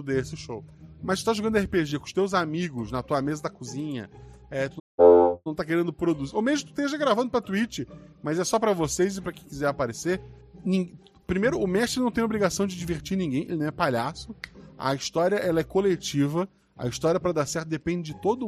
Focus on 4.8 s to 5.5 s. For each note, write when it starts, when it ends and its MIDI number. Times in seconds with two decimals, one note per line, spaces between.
4.99 5.26 41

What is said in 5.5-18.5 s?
não tá querendo produzir, ou mesmo tu esteja gravando pra Twitch, mas é só para vocês e para quem quiser aparecer. primeiro, o mestre não tem obrigação de divertir ninguém, ele não é palhaço. A história ela é coletiva. A história para dar certo depende de todo